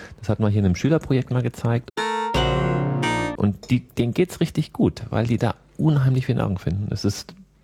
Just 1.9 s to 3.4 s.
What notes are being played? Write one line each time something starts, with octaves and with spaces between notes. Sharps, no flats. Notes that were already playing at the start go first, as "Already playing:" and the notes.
A3 A#4
A#1 C#3 F#3 A#3 C4 C5 C#5 F#5
D4 D#4 D5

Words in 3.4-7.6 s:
Und die, denen geht's richtig gut, weil die da unheimlich viel Nahrung finden. Es ist